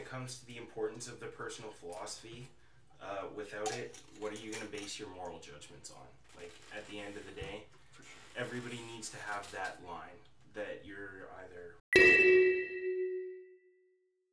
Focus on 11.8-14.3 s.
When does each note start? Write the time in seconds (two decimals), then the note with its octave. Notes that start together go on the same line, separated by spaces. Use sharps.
11.93 F#4 B6